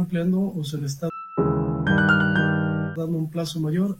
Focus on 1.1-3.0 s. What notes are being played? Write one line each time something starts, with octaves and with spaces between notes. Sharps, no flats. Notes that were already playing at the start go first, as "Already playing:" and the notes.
Already playing: E6
D#2 C#3 E3 G#3
G2 D#3 G3 G6
F#6
F6
F#6
G2 D#3 G3 G6